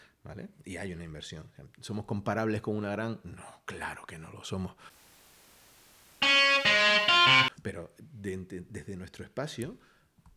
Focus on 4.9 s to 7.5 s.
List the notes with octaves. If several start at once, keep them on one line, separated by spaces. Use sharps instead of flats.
C#4
G#3
F4
C3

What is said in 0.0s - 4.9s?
¿Vale? Y hay una inversión. ¿Somos comparables con una gran? No, claro que no lo somos.